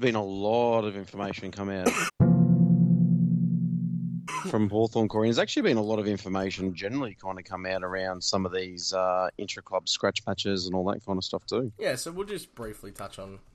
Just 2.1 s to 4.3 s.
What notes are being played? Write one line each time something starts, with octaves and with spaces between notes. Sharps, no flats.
C3 E3 F3 A#3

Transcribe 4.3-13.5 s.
from Hawthorn Corey. There's actually been a lot of information generally kind of come out around some of these uh, intra-club scratch matches and all that kind of stuff too. Yeah, so we'll just briefly touch on